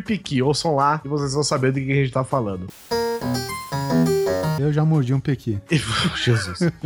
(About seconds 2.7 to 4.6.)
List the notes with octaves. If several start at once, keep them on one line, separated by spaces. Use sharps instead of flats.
A#3
B1
G4
C6
C#3
E2
G4
F#2
D#3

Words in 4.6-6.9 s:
Eu já mordi um pequi. Jesus.